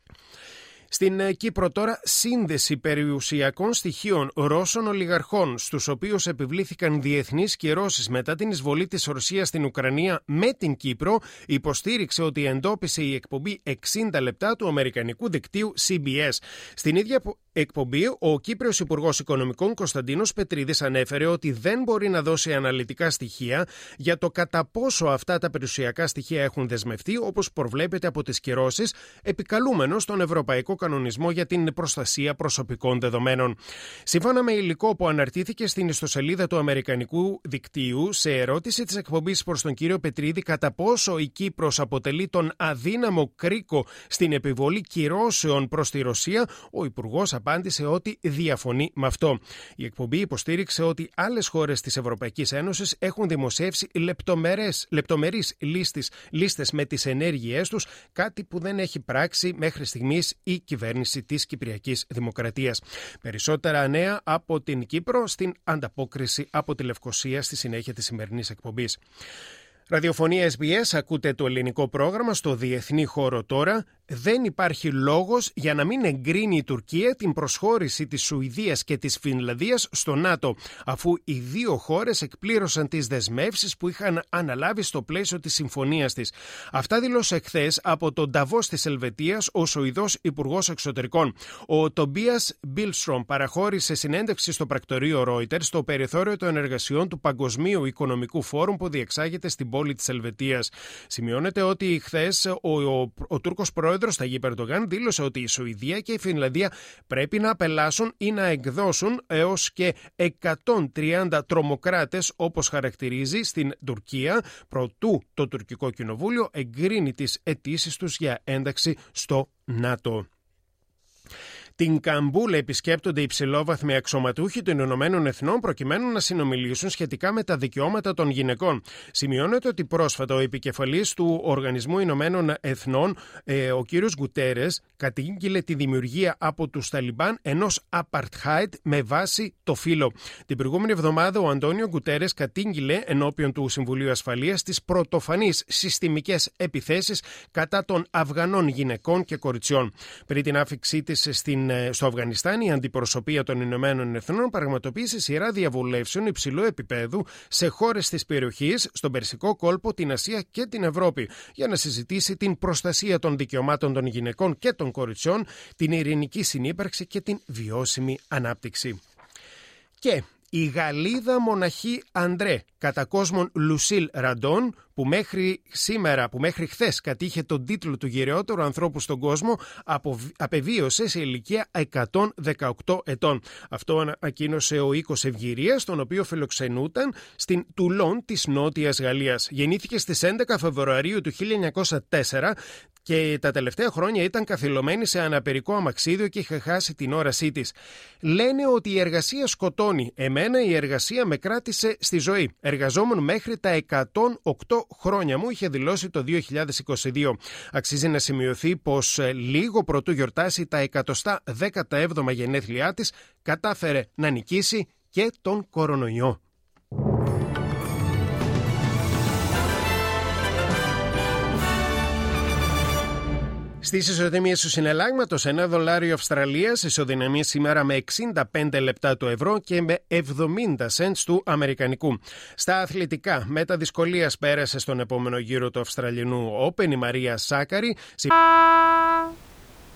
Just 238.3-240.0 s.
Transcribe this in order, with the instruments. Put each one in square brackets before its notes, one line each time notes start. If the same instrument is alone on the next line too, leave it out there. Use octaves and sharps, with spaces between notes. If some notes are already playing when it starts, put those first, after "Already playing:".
Already playing: [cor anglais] E4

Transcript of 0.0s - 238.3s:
Στην ε, Κύπρο τώρα σύνδεση περιουσιακών στοιχείων Ρώσων ολιγαρχών στους οποίους επιβλήθηκαν διεθνείς κυρώσεις μετά την εισβολή της Ρωσίας στην Ουκρανία με την Κύπρο υποστήριξε ότι εντόπισε η εκπομπή 60 λεπτά του Αμερικανικού δικτύου CBS. Στην ίδια εκπομπή, ο Κύπριος Υπουργός Οικονομικών Κωνσταντίνος Πετρίδης ανέφερε ότι δεν μπορεί να δώσει αναλυτικά στοιχεία για το κατά πόσο αυτά τα περιουσιακά στοιχεία έχουν δεσμευτεί όπως προβλέπεται από τις κυρώσεις επικαλούμενος τον Ευρωπαϊκό Κανονισμό για την Προστασία Προσωπικών Δεδομένων. Σύμφωνα με υλικό που αναρτήθηκε στην ιστοσελίδα του Αμερικανικού Δικτύου σε ερώτηση της εκπομπής προς τον κύριο Πετρίδη κατά πόσο η Κύπρος αποτελεί τον αδύναμο κρίκο στην επιβολή κυρώσεων προς τη Ρωσία, ο Υπουργός απάντησε ότι διαφωνεί με αυτό. Η εκπομπή υποστήριξε ότι άλλες χώρες της Ευρωπαϊκής Ένωσης έχουν δημοσιεύσει λεπτομερείς λίστες με τις ενέργειές τους, κάτι που δεν έχει πράξει μέχρι στιγμής η κυβέρνηση της Κυπριακής Δημοκρατίας. Περισσότερα νέα από την Κύπρο στην ανταπόκριση από τη Λευκοσία στη συνέχεια της σημερινής εκπομπής. Ραδιοφωνία SBS, ακούτε το ελληνικό πρόγραμμα στο διεθνή χώρο τώρα δεν υπάρχει λόγος για να μην εγκρίνει η Τουρκία την προσχώρηση της Σουηδίας και της Φινλανδίας στο ΝΑΤΟ, αφού οι δύο χώρες εκπλήρωσαν τις δεσμεύσεις που είχαν αναλάβει στο πλαίσιο της συμφωνίας της. Αυτά δήλωσε χθες από τον Νταβός της Ελβετίας ο Σουηδός Υπουργός Εξωτερικών. Ο Τομπίας Μπίλστρομ παραχώρησε συνέντευξη στο πρακτορείο Reuters στο περιθώριο των εργασιών του Παγκοσμίου Οικονομικού Φόρουμ που διεξάγεται στην πόλη της Ελβετίας. Σημειώνεται ότι χθες ο, ο, ο Τούρκος πρόεδρος πρόεδρο Ταγί Περντογάν δήλωσε ότι η Σουηδία και η Φινλανδία πρέπει να απελάσουν ή να εκδώσουν έως και 130 τρομοκράτες, όπως χαρακτηρίζει στην Τουρκία, προτού το τουρκικό κοινοβούλιο εγκρίνει τις αιτήσεις τους για ένταξη στο ΝΑΤΟ. Την Καμπούλ επισκέπτονται υψηλόβαθμοι αξιωματούχοι των Ηνωμένων Εθνών προκειμένου να συνομιλήσουν σχετικά με τα δικαιώματα των γυναικών. Σημειώνεται ότι πρόσφατα ο επικεφαλής του Οργανισμού Ηνωμένων Εθνών, ε, ο κ. Γκουτέρες, κατήγγειλε τη δημιουργία από τους Ταλιμπάν ενός apartheid με βάση το φύλλο. Την προηγούμενη εβδομάδα ο Αντώνιο Γκουτέρες κατήγγειλε ενώπιον του Συμβουλίου Ασφαλείας τις πρωτοφανείς συστημικές επιθέσεις κατά των Αφγανών γυναικών και κοριτσιών. Πριν την άφηξή της στην ε, στο Αφγανιστάν, η αντιπροσωπεία των Ηνωμένων Εθνών πραγματοποίησε σειρά διαβουλεύσεων υψηλού επίπεδου σε χώρες της περιοχής, στον Περσικό κόλπο, την Ασία και την Ευρώπη, για να συζητήσει την προστασία των δικαιωμάτων των γυναικών και των κοριτσιών, την ειρηνική συνύπαρξη και την βιώσιμη ανάπτυξη. Και η Γαλλίδα μοναχή Αντρέ, κατά κόσμον Λουσίλ Ραντών, που μέχρι σήμερα, που μέχρι χθες κατήχε τον τίτλο του γυρεότερου ανθρώπου στον κόσμο, απεβίωσε σε ηλικία 118 ετών. Αυτό ανακοίνωσε ο οίκος Ευγυρίας, τον οποίο φιλοξενούταν στην Τουλόν της Νότιας Γαλλίας. Γεννήθηκε στις 11 Φεβρουαρίου του 1904 και τα τελευταία χρόνια ήταν καθυλωμένη σε αναπηρικό αμαξίδιο και είχε χάσει την όρασή της. Λένε ότι η εργασία σκοτώνει. Εμένα η εργασία με κράτησε στη ζωή. Εργαζόμουν μέχρι τα 108 χρόνια μου, είχε δηλώσει το 2022. Αξίζει να σημειωθεί πως ε, λίγο πρωτού γιορτάσει τα 117 γενέθλιά της, κατάφερε να νικήσει και τον κορονοϊό. Στις ισοδυναμίε του συναλλάγματος, ένα δολάριο Αυστραλίας ισοδυναμεί σήμερα με 65 λεπτά του ευρώ και με 70 cents του Αμερικανικού. Στα αθλητικά, μετά δυσκολίας πέρασε στον επόμενο γύρο του Αυστραλινού Open η Μαρία Σάκαρη, σε